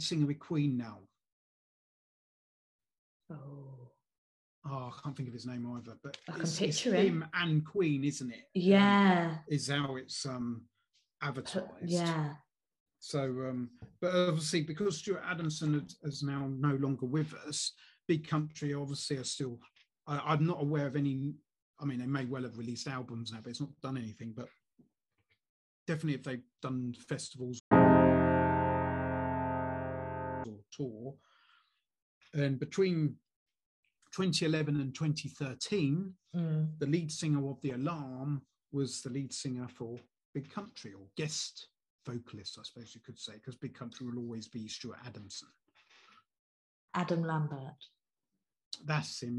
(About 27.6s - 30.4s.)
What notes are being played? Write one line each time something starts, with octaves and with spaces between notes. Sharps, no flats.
F2 C3 G#3 D#4